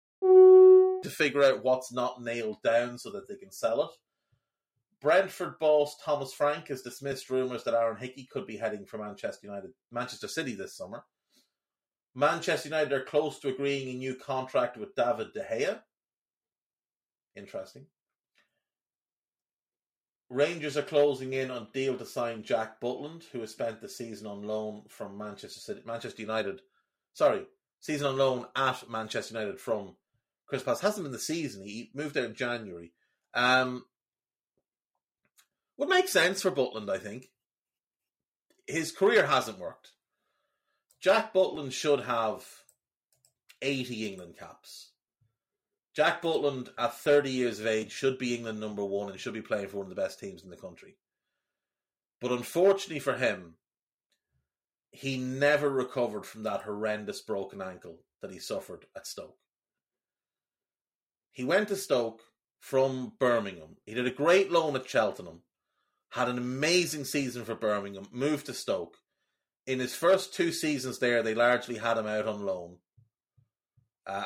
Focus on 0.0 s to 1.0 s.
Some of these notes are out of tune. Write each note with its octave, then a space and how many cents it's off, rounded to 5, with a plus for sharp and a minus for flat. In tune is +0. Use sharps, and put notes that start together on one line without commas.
F#4 +15